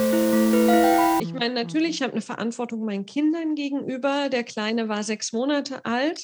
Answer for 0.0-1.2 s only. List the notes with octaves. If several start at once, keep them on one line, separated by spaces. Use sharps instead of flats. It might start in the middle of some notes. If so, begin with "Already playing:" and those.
Already playing: A3 C5
E4
A3
E4 B4
F5
E4
G5
E4 B5